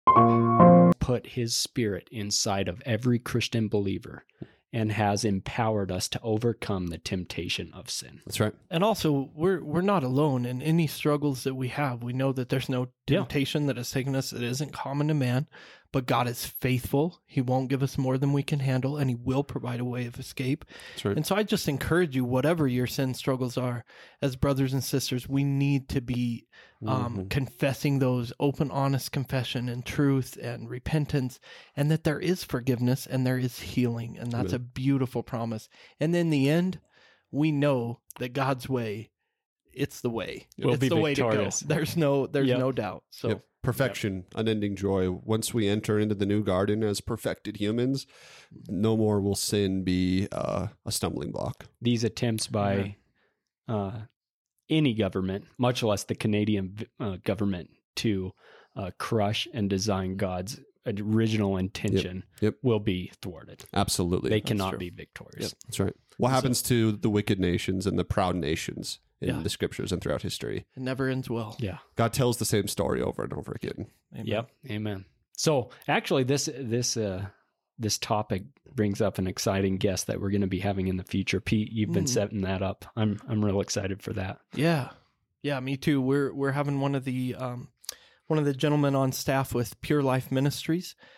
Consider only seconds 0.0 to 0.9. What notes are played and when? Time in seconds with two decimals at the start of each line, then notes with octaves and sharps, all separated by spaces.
0.07 C6
0.16 A#2 C#6
0.60 F3 C4 C6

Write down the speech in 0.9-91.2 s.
put his spirit inside of every Christian believer and has empowered us to overcome the temptation of sin. That's right. And also, we're we're not alone in any struggles that we have. We know that there's no Yeah. temptation that has taken us that isn't common to man, but God is faithful. He won't give us more than we can handle, and He will provide a way of escape. Right. And so, I just encourage you, whatever your sin struggles are, as brothers and sisters, we need to be um, Mhm. confessing those open, honest confession and truth and repentance, and that there is forgiveness and there is healing, and that's a beautiful promise. And in the end, we know that God's way, it's the way. We'll it's be the way to victorious. go. There's no, there's Yep. no doubt. So Yep. Perfection, unending joy. Once we enter into the new garden as perfected humans, no more will sin be uh, a stumbling block. These attempts by uh, any government, much less the Canadian uh, government, to uh, crush and design God's original intention Yep. will be thwarted. Absolutely. They cannot be victorious. That's right. What happens to the wicked nations and the proud nations in Yeah. the scriptures and throughout history? it never ends well. Yeah. God tells the same story over and over again. Amen. Yep. Amen. So actually, this this uh, this topic brings up an exciting guest that we're going to be having in the future. Pete, you've been Mhm. setting that up. I'm I'm real excited for that. Yeah, yeah, me too. We're we're having one of the um, one of the gentlemen on staff with Pure Life Ministries